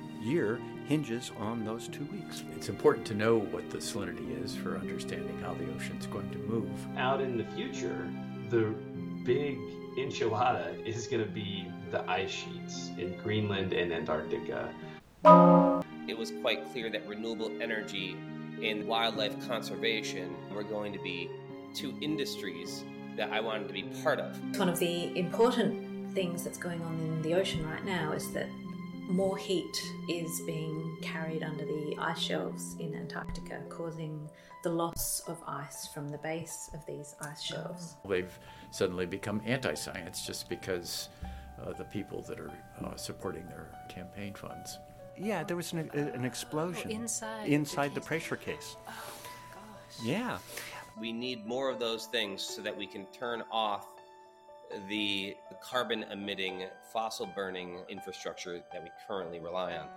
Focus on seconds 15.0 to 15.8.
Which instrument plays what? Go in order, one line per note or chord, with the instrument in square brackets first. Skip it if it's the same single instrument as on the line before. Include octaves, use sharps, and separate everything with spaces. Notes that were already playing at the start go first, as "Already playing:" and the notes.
[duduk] F3 [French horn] C#4 [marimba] D#5 B5 D#6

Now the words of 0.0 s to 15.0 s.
year hinges on those two weeks. It's important to know what the salinity is for understanding how the ocean's going to move. Out in the future, the big enchilada is going to be the ice sheets in Greenland and Antarctica.